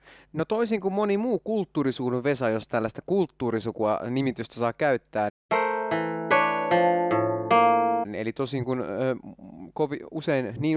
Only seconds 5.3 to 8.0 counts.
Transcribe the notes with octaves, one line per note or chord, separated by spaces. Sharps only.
A3 A#4 C5
E3
D4 B4 C#5
F3
A2
A#3